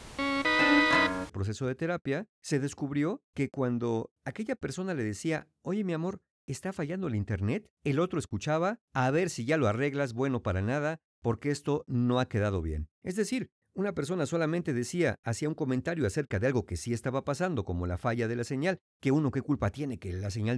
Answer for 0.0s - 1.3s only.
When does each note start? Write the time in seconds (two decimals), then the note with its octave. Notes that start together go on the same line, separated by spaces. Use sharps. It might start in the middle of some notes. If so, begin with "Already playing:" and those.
0.19 C#4
0.45 D#4 B4
0.59 C4 D4
0.90 F#2 B2 C#4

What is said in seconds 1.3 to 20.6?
proceso de terapia, se descubrió que cuando aquella persona le decía, oye mi amor, está fallando el Internet, el otro escuchaba, a ver si ya lo arreglas, bueno para nada, porque esto no ha quedado bien. Es decir, una persona solamente decía, hacía un comentario acerca de algo que sí estaba pasando, como la falla de la señal, que uno qué culpa tiene que la señal